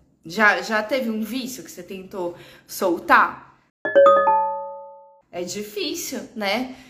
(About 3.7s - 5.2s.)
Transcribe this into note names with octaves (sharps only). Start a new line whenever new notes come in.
D#5
C#5
D#6
D#5
A5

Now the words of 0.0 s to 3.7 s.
Já, já teve um vício que você tentou soltar?